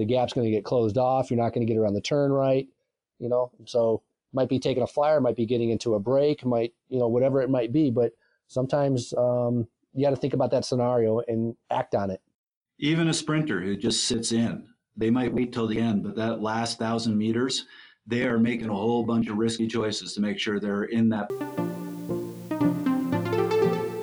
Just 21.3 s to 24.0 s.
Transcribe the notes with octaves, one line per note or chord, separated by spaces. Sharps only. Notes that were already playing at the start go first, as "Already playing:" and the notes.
Already playing: C3 G4
D4
A#2 F3 D4
A#2 F3
D#4
C3 F3 D4
C4
A2 F3 D4
F4
A4
G4
A4
A#2 F3 G4
A4